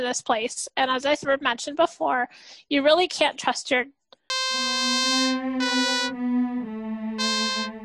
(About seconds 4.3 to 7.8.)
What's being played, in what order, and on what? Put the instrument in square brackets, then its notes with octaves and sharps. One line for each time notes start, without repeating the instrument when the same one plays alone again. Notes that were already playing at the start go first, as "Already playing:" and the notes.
Already playing: [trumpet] C5
[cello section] B3
C4
[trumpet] B4
[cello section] B3
A3
[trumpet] C5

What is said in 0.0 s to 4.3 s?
this place. And as I sort of mentioned before, you really can't trust your